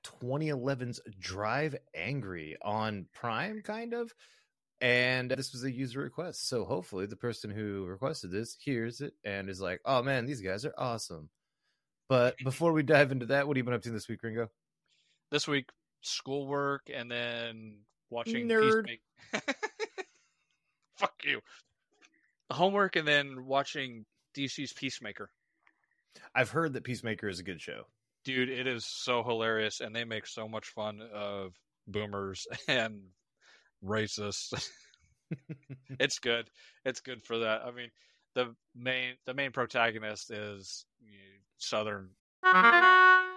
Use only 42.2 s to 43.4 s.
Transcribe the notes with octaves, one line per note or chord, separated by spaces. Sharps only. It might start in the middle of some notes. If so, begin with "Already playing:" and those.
F#4
F#3
A#3
F4
F#4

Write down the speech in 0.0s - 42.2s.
2011's Drive Angry on Prime, kind of. And this was a user request. So hopefully the person who requested this hears it and is like, oh man, these guys are awesome. But before we dive into that, what have you been up to this week, Ringo? This week, schoolwork and then watching Nerd. Peacemaker. Fuck you. Homework and then watching DC's Peacemaker. I've heard that Peacemaker is a good show. Dude, it is so hilarious, and they make so much fun of boomers and racists. it's good. It's good for that. I mean, the main the main protagonist is you know, Southern